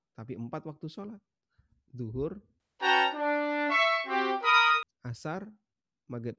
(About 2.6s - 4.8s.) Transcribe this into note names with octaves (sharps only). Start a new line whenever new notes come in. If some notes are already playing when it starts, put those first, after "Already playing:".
C#4 F#4 B4 G5 A5 A#5
D4
E5 C#6
C4 F#4 G4
A#4 B5 D#6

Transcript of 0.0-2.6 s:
tapi empat waktu sholat. Duhur,